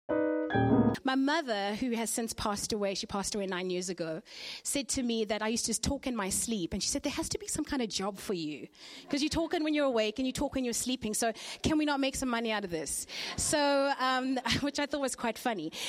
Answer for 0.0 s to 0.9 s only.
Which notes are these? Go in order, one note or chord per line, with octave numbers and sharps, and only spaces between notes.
D#4 B4 D5
D#1 G5 G6 G#6
C#2 A2 A#3 B3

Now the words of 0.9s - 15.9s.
My mother, who has since passed away, she passed away nine years ago, said to me that I used to talk in my sleep. And she said, There has to be some kind of job for you. Because you're talking when you're awake and you talk when you're sleeping. So can we not make some money out of this? So, um, which I thought was quite funny.